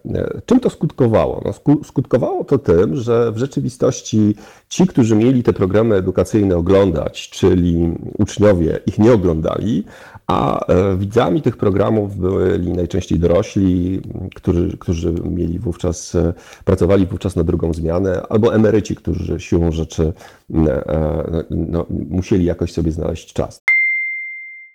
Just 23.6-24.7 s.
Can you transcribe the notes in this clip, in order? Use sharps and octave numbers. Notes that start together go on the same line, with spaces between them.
C7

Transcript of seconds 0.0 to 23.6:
E, czym to skutkowało? No, skutkowało to tym, że w rzeczywistości ci, którzy mieli te programy edukacyjne oglądać, czyli uczniowie ich nie oglądali, a widzami tych programów byli najczęściej dorośli, którzy, którzy mieli wówczas, pracowali wówczas na drugą zmianę, albo emeryci, którzy siłą rzeczy no, musieli jakoś sobie znaleźć czas.